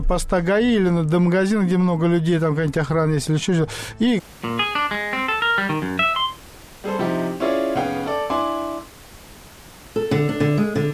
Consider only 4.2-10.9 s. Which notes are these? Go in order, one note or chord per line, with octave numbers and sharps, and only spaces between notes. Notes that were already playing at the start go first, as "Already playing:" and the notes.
A#2
G#4
D4
G#3
C4
A4
A#4
G3
D#3
F#2
E5
C6
G3 G#4 A4 C5
C3 F3 D#4 E4 G4
C#4 E4 F4 G#4 C#5 D5
F1 B3 C#4 G#4 F5 G5
A4 D5
D4 E4 G#5 C6 D6
A4
D3
D4
D3
G#3
D3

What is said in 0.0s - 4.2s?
поста ГАИ или до магазина, где много людей, там какая-нибудь охрана есть или что-то, и